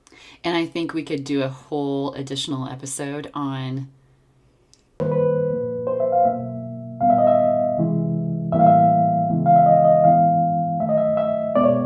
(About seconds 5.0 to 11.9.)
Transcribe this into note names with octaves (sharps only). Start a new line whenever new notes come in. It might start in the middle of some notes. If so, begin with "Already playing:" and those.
Already playing: D#3 G3 A#3 B4 C5
B4
A#2 F3 A#3
C5
E5
F5
B2 F#3 A#3 E5
A#2 G3 B3 F5
E5
D#5
E5
C3 E3 G#3
A2 E3 G3 A#3 E5
F5
E5
C#3 E3 G#3 B3
F5
E5
D#5
D#5
A2 E3 G#3 B3 F5
D#3 F#3 A3 E5
D#5
E5
E5
B2 G#3 B3 D5
C#5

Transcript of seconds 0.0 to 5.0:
And I think we could do a whole additional episode on